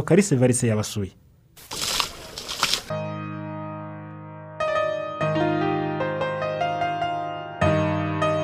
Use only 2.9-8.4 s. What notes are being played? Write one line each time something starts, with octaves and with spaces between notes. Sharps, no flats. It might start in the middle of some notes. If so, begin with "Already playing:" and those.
Already playing: G#2 D#3 D#5
D#5
D5
D#5
G#2 D#3 D#5
D#4
F4
G4
C5
C5
D#5
F5
F5
F5
G2 D#3 D#5
D#5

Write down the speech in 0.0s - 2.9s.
karise varise yabasuye.